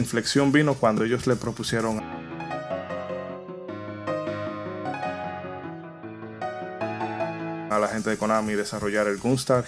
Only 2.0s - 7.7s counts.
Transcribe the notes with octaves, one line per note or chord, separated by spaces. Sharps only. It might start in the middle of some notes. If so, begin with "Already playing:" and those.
Already playing: E2 C#3 G#5
E2
E3
G#5
C#3 D#5 F#5
F#2 C#5 E5
F#2 C5 D#5
F#3 C5
F#3
F#3
G#2
G#2
D#3 C5 D#5
G#2
G#2
F#3
C#3 F#5
G#5
F#2 D#5 F#5
F#2
F#3
E3
E3
A2
A2
F#3 D#5 F#5
F#3
A2 E5 G#5
A2 F#5 A5
E3 E5 G#5
E3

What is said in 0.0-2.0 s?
inflexión vino cuando ellos le propusieron